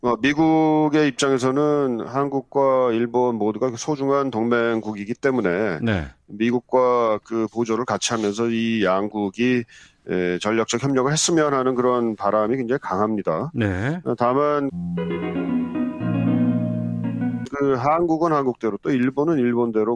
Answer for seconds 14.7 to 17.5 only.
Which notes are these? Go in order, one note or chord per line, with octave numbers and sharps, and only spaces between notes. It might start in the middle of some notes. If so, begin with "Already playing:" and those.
Already playing: F2 F3
G#4 B4
F4 G#4
D#4 F#4
C#4 F4
B3
B3 D#4
A#2 F3 A#3 D#4
C#4
B3 D#4
A#3 C#4
B3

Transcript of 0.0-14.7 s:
어, 미국의 입장에서는 한국과 일본 모두가 소중한 동맹국이기 때문에 네. 미국과 그 보조를 같이 하면서 이 양국이 에, 전략적 협력을 했으면 하는 그런 바람이 굉장히 강합니다. 네. 다만